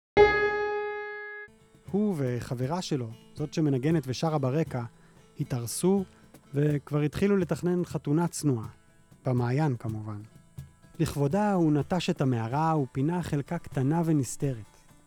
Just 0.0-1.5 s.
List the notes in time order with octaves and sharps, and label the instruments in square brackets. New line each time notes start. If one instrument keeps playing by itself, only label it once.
[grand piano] G#4